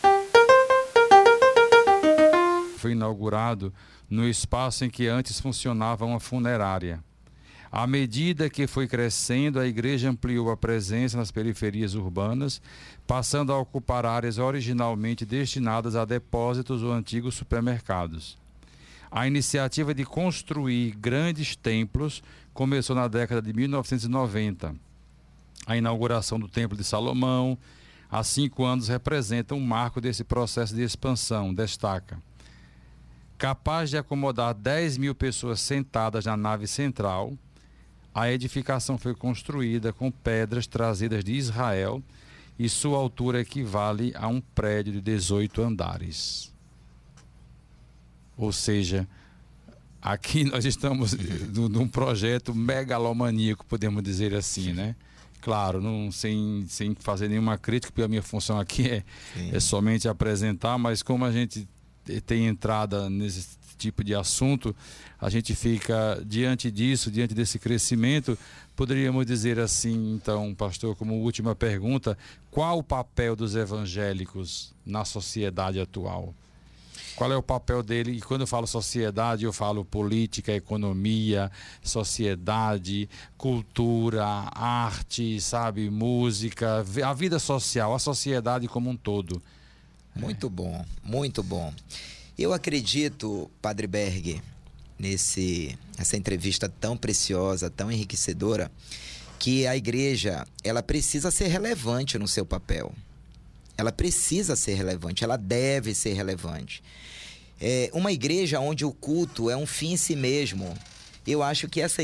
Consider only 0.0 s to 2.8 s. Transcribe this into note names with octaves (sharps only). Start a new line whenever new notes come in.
G4
A#4
C5
C5
A#4
G4
A#4
C5
A#4
A#4
G4
D#4
D#4
F4